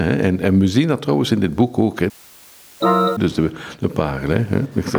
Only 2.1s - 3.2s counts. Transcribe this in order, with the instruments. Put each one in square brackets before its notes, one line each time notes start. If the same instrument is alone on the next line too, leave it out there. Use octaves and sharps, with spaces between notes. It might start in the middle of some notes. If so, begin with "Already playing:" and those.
[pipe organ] F#3 D#6 E6 [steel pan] E4 F4 A#5 [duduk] A#4